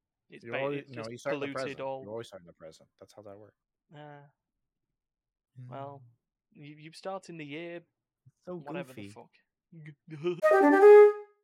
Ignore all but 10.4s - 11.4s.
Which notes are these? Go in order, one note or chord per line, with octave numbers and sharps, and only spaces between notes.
D#5
G4
D4
G4
G#4